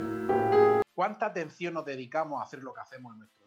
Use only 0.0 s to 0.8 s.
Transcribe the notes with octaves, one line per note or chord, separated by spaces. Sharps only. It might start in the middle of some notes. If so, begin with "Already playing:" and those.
Already playing: A2 F#3 A#3 E4
A2 F#3 A#3 G4
G#4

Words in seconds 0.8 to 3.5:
cuánta atención nos dedicamos a hacer lo que hacemos en nuestro